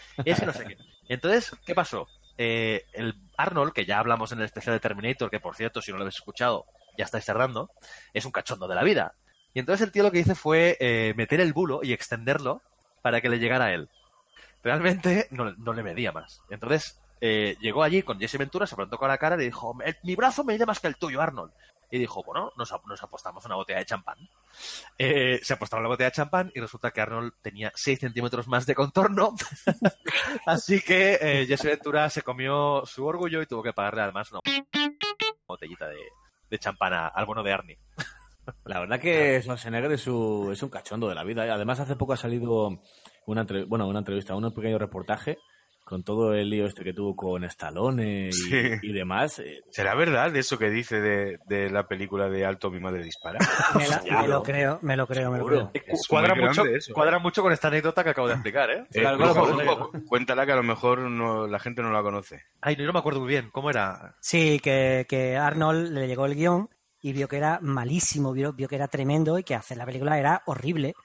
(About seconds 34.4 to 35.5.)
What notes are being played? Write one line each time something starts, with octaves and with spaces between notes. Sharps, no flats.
C#4
D4
G#4
A4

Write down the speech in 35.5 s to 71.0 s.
botellita de, de champán al bono de Arnie. La verdad que Schwarzenegger es, su- es un cachondo de la vida. ¿eh? Además, hace poco ha salido una, entre- bueno, una entrevista, un pequeño reportaje con todo el lío este que tuvo con Stallone y, Sí. y demás. eh, ¿Será verdad eso que dice de, de la película de Alto mi madre dispara? Me, la- me lo creo, me lo creo, me lo creo. Es Cuadra mucho, eso. cuadra mucho con esta anécdota que acabo de explicar, ¿eh? Eh, Claro, Brujo, claro, Brujo, claro. cuéntala que a lo mejor no, la gente no la conoce. Ay, no, yo no me acuerdo muy bien. ¿Cómo era? Sí, que, que Arnold le llegó el guion y vio que era malísimo, vio, vio que era tremendo y que hacer la película era horrible.